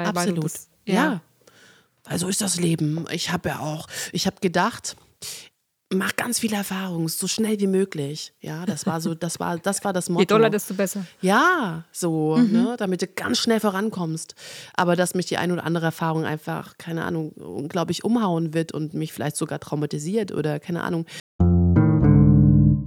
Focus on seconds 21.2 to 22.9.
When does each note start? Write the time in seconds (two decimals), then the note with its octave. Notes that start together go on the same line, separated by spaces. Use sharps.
21.40 F2
21.76 A2 D#3
22.00 C2 G#2 D3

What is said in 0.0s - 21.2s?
Absolut. Das, ja. ja. Weil so ist das Leben. Ich habe ja auch, ich habe gedacht, mach ganz viele Erfahrungen, so schnell wie möglich. Ja, das war so, das war, das war das Motto. Je doller, desto besser. Ja, so, mhm. ne, damit du ganz schnell vorankommst. Aber dass mich die eine oder andere Erfahrung einfach, keine Ahnung, unglaublich umhauen wird und mich vielleicht sogar traumatisiert oder keine Ahnung,